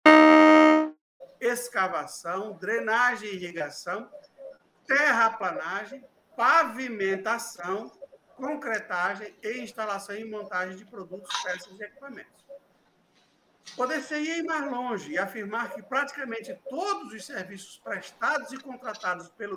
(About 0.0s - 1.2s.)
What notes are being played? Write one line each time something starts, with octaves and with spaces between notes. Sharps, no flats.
D#4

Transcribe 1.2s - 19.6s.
escavação, drenagem e irrigação, terraplanagem, pavimentação, concretagem e instalação e montagem de produtos, peças e equipamentos. Poder-se ir mais longe e afirmar que praticamente todos os serviços prestados e contratados pelo